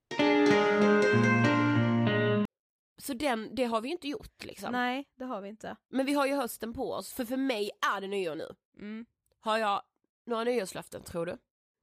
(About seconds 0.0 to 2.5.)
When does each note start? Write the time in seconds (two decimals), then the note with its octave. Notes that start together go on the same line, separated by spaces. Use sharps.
0.11 A#4
0.19 D4 G#4
0.46 G#3 G#4 A#4
0.81 G#3 C5
1.02 C5
1.13 A#2
1.23 C5
1.44 D4 A#4
1.75 A#2
2.07 G#3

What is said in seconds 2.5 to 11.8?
Så den, det har vi ju inte gjort liksom. Nej, det har vi inte. Men vi har ju hösten på oss, för för mig är det nyår nu. Mm. Har jag några nyårslöften tror du?